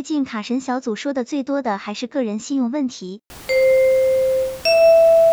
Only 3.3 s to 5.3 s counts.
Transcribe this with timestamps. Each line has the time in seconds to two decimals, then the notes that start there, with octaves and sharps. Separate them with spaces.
3.49 C5
4.65 E5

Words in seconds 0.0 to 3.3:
最近卡神小组说的最多的还是个人信用问题。